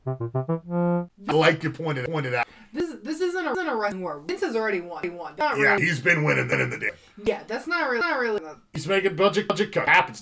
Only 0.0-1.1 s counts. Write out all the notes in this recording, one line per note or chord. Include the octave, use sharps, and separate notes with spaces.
C3
A#2
C3
E3
F3